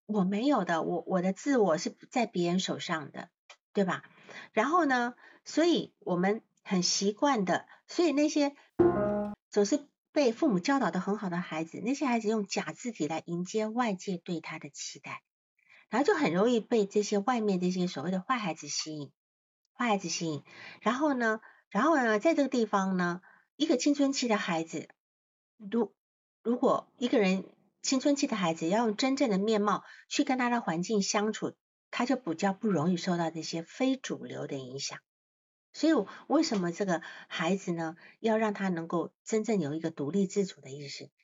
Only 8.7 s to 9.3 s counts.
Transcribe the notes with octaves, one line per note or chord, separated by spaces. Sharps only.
C2 F4
G#3